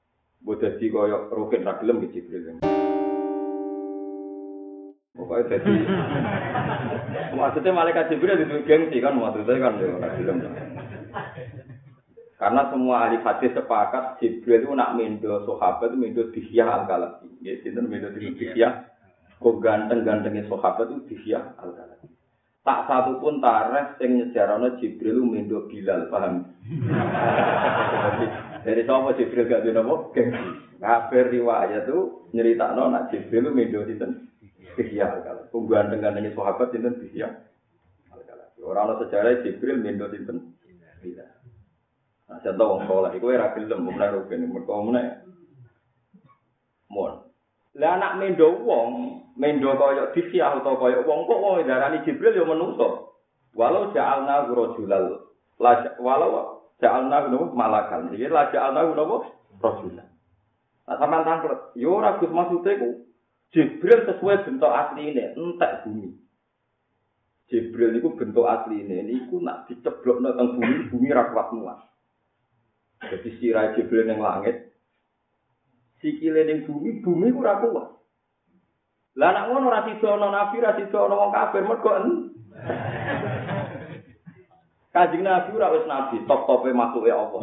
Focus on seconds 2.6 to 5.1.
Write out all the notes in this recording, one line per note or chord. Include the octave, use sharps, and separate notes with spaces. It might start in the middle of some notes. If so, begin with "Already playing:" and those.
D4 D#4 G4